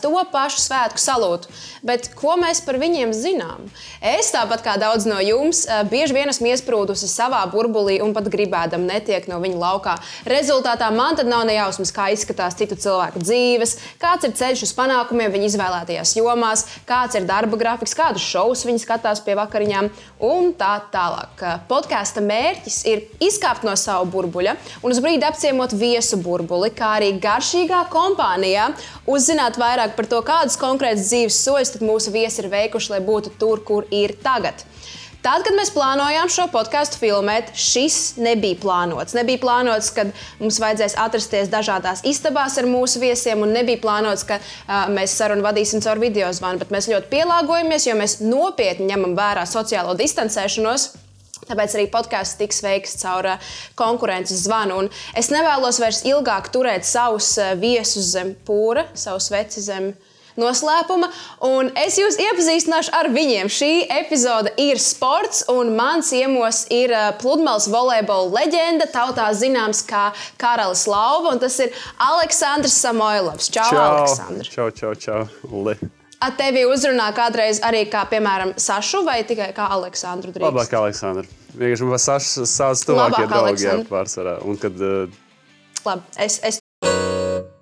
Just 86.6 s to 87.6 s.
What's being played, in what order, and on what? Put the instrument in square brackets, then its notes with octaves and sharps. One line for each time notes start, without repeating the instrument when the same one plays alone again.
[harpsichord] F#2 D#4 B4 C#5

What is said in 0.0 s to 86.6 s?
to pašu svētku salūtu. Bet ko mēs par viņiem zinām? Es, tāpat kā daudz no jums, eh, bieži vien esmu iesprūdusi savā burbulī un pat gribēdam netiek no viņa laukā. Rezultātā man tad nav nejausmas, kā izskatās citu cilvēku dzīves, kāds ir ceļš uz panākumiem viņa izvēlētajās jomās, kāds ir darba grafiks, kādus šovus viņi skatās pie vakariņas vakariņām un tā tālāk. Podkāsta mērķis ir izkāpt no sava burbuļa un uz brīdi apciemot viesu burbuli, kā arī garšīgā kompānijā uzzināt vairāk par to, kādus konkrētus dzīves soļus mūsu viesi ir veikuši, lai būtu tur, kur ir tagad. Tad, kad mēs plānojām šo podkāstu filmēt, šis nebija plānots. Nebija plānots, ka mums vajadzēs atrasties dažādās istabās ar mūsu viesiem, un nebija plānots, ka uh, mēs sarunu vadīsim caur video zvanu. Bet mēs ļoti pielāgojamies, jo mēs nopietni ņemam vērā sociālo distancēšanos. Tāpēc arī podkāsts tiks veikts caur konkurences zvanu. Un es nevēlos vairs ilgāk turēt savus viesus zem pūra, savus veci zem pūra noslēpuma. Un es jūs iepazīstināšu ar viņiem. Šī epizode ir sports, un mans ciemos ir uh, pludmales volejbola leģenda, tautā zināms kā Karalis Lauva, un tas ir Aleksandrs Samoilovs. Čau, čau Aleksandrs! Čau, čau, čau! Li. A tevi uzrunā kādreiz arī kā, piemēram, Sašu vai tikai kā Aleksandru? Drīkst? Labāk, Aleksandru. Vienkārši man Saša savs tuvākie draugi jau pārsvarā. Un kad uh, Labi, es, es